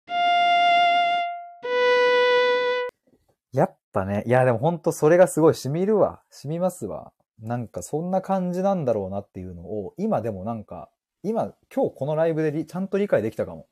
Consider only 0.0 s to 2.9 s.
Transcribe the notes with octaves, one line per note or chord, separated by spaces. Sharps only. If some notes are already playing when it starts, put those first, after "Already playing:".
F5
B4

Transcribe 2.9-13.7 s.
やっぱね、いやでもほんとそれがすごい染みるわ。染みますわ。なんかそんな感じなんだろうなっていうのを、今でもなんか、今、今日このライブでちゃんと理解できたかも。